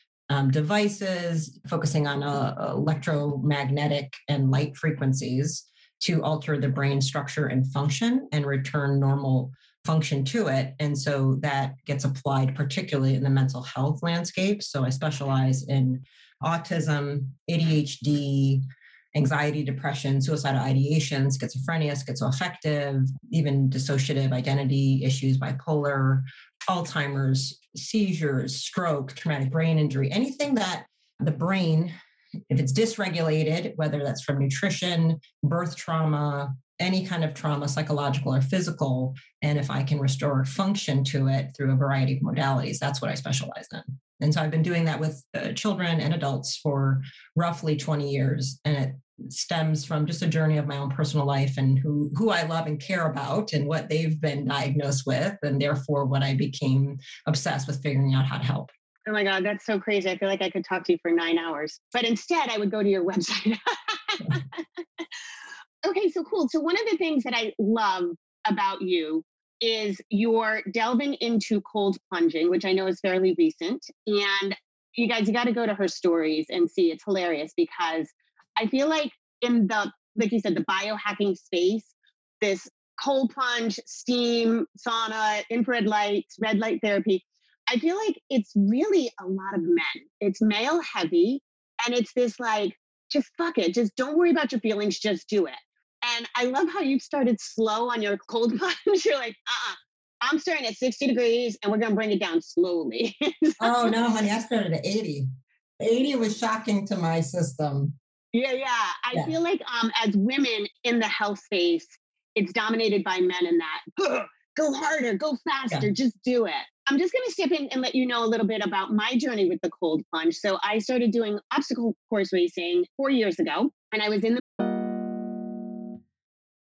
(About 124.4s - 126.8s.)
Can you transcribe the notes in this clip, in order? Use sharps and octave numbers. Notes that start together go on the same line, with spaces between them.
G3 A#3 F4 D#5 F#5